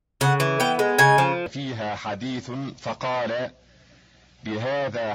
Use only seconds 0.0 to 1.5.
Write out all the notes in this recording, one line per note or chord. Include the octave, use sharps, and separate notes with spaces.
C#3 F#5
E3
B3 G5
G#3
C#3 G#5
F3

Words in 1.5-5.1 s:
فيها حديث فقال بهذا